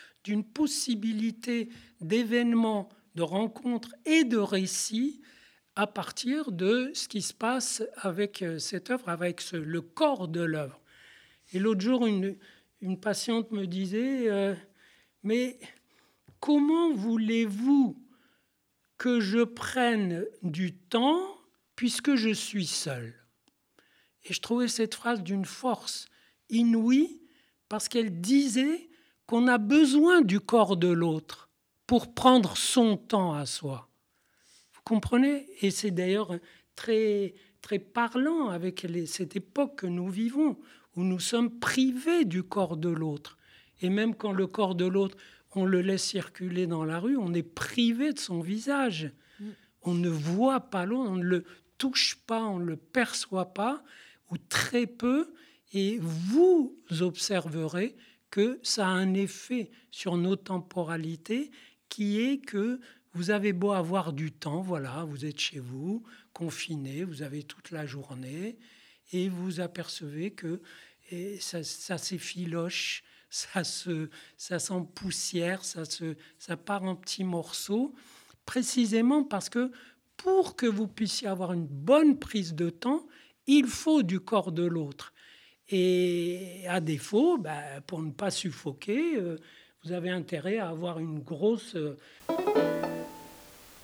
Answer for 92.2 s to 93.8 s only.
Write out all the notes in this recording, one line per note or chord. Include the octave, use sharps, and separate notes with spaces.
E4
F#4
G#4
E3 G#3 B3 D4 A4
A5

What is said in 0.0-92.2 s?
d'une possibilité d'événements, de rencontres et de récits à partir de ce qui se passe avec euh, cette œuvre, avec le corps de l'œuvre. Et l'autre jour, une, une patiente me disait, euh, mais comment voulez-vous que je prenne du temps puisque je suis seul. Et je trouvais cette phrase d'une force inouïe parce qu'elle disait qu'on a besoin du corps de l'autre pour prendre son temps à soi. Vous comprenez? Et c'est d'ailleurs très, très parlant avec cette époque que nous vivons, où nous sommes privés du corps de l'autre. Et même quand le corps de l'autre, on le laisse circuler dans la rue, on est privé de son visage. On ne voit pas l'autre, on ne le touche pas, on ne le perçoit pas, ou très peu, et vous observerez que ça a un effet sur nos temporalités qui est que vous avez beau avoir du temps, voilà, vous êtes chez vous, confiné, vous avez toute la journée, et vous apercevez que ça, s'effiloche, ça se, ça s'empoussière, ça se, ça part en petits morceaux, précisément parce que pour que vous puissiez avoir une bonne prise de temps, il faut du corps de l'autre. Et à défaut, bah, pour ne pas suffoquer, euh, vous avez intérêt à avoir une grosse, euh,